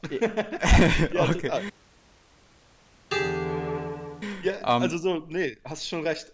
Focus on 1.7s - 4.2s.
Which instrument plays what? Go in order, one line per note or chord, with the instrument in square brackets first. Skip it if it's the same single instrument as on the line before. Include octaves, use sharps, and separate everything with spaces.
[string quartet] E2 D3 [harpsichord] G4 G#4 A5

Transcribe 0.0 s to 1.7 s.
ja, okay.